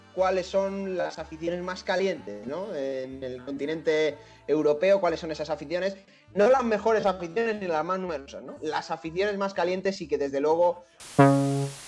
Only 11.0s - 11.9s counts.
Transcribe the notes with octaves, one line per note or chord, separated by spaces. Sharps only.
C#3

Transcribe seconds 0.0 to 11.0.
cuáles son las aficiones más calientes, ¿no? En el continente europeo, cuáles son esas aficiones. No las mejores aficiones ni las más numerosas, ¿no? Las aficiones más calientes y que desde luego